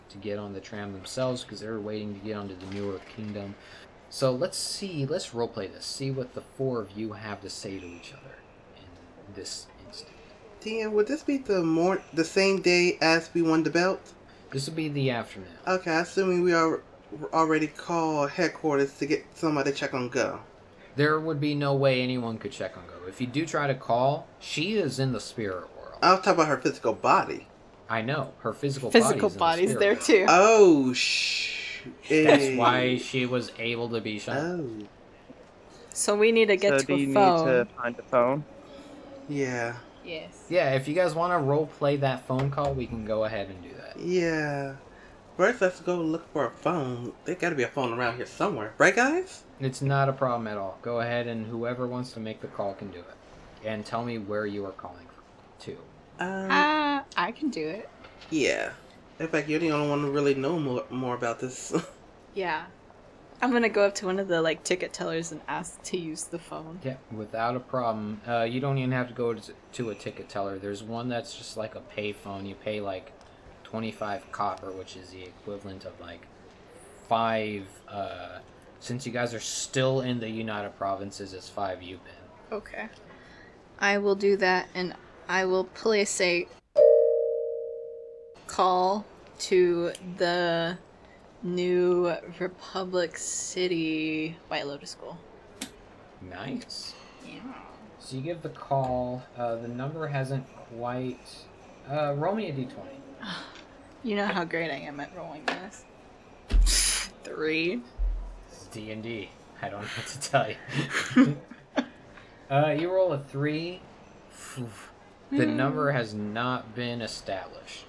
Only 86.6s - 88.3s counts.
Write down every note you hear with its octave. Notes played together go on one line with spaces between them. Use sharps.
A#4 C5 D5 D#5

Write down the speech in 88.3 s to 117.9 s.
call to the new Republic City White Lotus School. Nice. Yeah. So you give the call. Uh, the number hasn't quite. Uh, roll me a d20. You know how great I am at rolling this. Three. It's D and D. I don't know what to tell you. uh, you roll a three. Phew. The number has not been established,